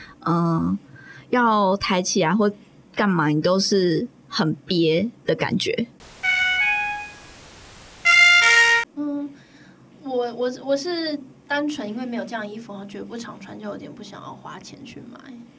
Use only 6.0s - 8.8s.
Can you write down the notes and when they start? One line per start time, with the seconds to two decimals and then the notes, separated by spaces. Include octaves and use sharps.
6.24 F#5
6.61 G#5
8.06 F5
8.42 A#4